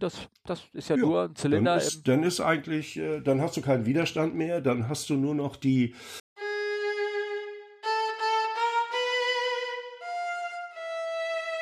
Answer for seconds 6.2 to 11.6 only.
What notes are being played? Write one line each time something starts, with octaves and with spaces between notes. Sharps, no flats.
G#4
A4
A4
A#4
B4
F5
E5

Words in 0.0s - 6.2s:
Das, das ist ja, ja nur ein Zylinder. Dann ist, dann ist eigentlich, äh, dann hast du keinen Widerstand mehr, dann hast du nur noch die,